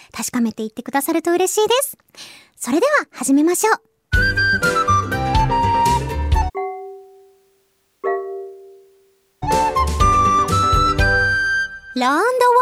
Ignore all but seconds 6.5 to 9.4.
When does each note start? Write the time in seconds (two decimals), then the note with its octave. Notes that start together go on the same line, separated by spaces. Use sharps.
6.55 G4 F#5
8.04 G4 A#4 D#5 F5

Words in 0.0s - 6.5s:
確かめていってくださると嬉しいです。それでは始めましょう。